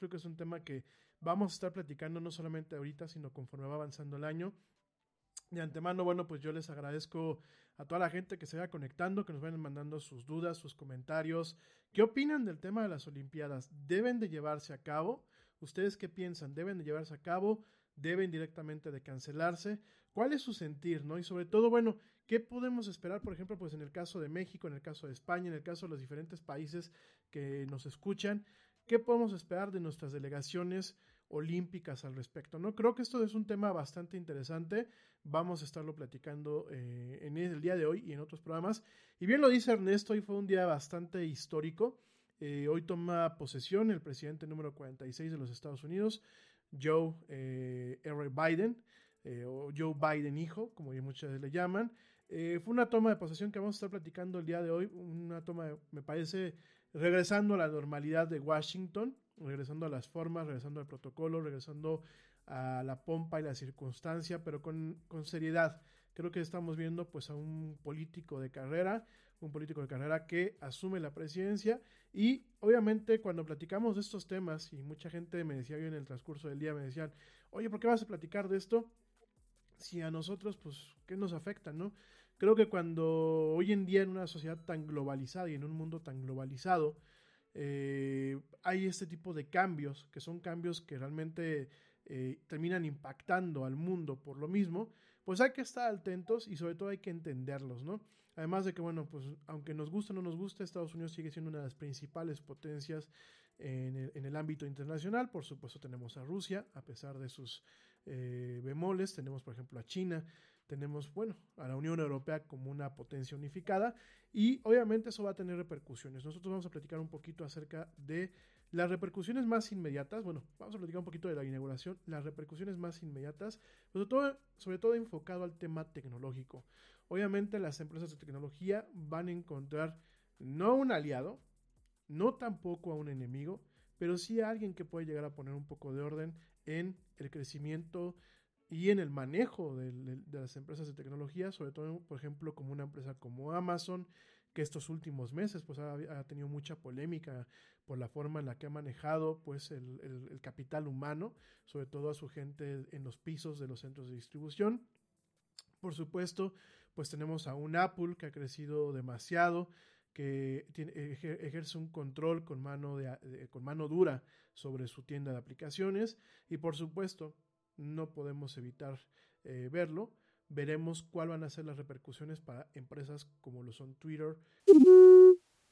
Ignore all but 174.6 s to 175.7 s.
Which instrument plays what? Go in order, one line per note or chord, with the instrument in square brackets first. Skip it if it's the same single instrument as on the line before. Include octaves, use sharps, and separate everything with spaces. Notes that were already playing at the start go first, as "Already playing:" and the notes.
[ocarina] G4
D#4
C4
F#4